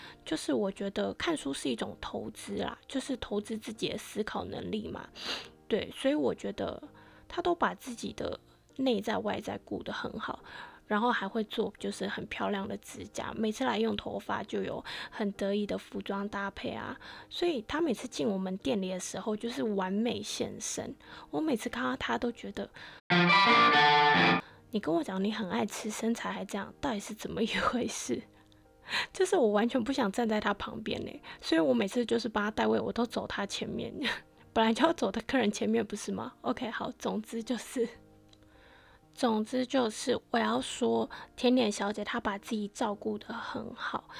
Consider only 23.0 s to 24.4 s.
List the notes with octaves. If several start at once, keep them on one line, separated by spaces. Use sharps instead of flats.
F3
D5 B5
A#3 D4
A4 F#5
F2 A2